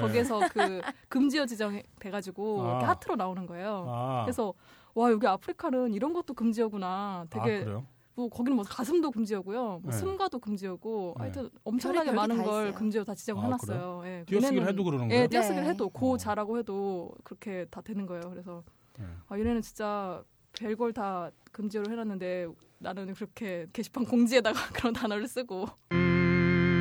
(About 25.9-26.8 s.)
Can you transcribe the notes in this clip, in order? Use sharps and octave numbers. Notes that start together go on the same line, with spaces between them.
F2 C3 F3 C6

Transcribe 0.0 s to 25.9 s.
거기에서 그 금지어 지정이 돼가지고 아. 이렇게 하트로 나오는 거예요. 아, 그래서 와 여기 아프리카는 이런 것도 금지어구나. 아, 되게 그래요? 뭐 거기는 뭐 가슴도 금지어고요, 뭐 네. 숨가도 금지어고 네. 하여튼 엄청나게 많은 걸. 금지어 다 지정을 아, 해놨어요. 예, 띄어쓰기를 해도 그러는 예, 거예요? 띄어쓰기를 네. 해도 고 어. 자라고 해도 그렇게 다 되는 거예요. 그래서 네. 아, 얘네는 진짜 별걸 다 금지로 해놨는데 나는 그렇게 게시판 공지에다가 그런 단어를 쓰고